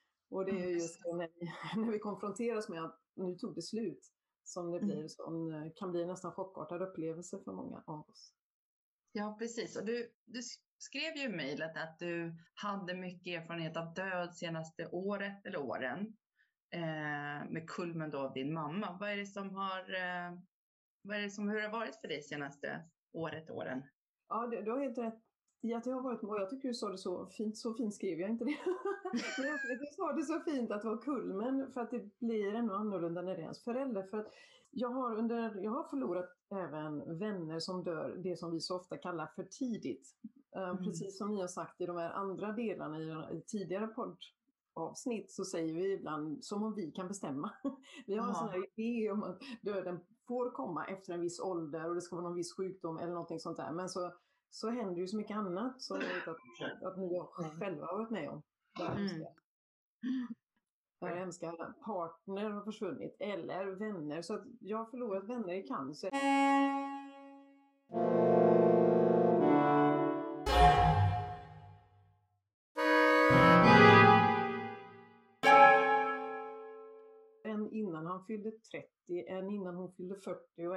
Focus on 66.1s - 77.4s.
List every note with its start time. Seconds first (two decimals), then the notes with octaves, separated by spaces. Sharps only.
66.13 C#4
67.92 B2 F3 A3 A#3
69.38 D3 D4 E4 F#4
70.46 A#1 A#2 C4 G#4
70.61 D#3
70.78 G2
72.77 D#4 B4 C#5
73.30 C3 F3 C4
73.63 A2 F3 A#3 G4 G#4 B4 G6
75.43 C4 A4 C#5 G5 G#5